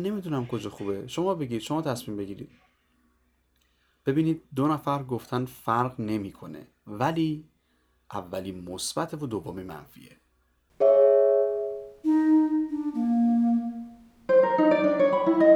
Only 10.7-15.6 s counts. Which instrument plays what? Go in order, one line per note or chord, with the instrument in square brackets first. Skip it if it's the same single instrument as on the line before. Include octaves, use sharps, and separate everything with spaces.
[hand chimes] G#4 C#5 E5
[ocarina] D#4
D4
A#3
[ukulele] C5
A#4
D#4
D5
D4
C#5
B5
E4
D#5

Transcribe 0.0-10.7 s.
من نمی‌دونم کجا خوبه. شما بگید. شما تصمیم بگیرید. ببینید دو نفر گفتن فرق نمی‌کنه. ولی اولی مثبت و دومی منفیه.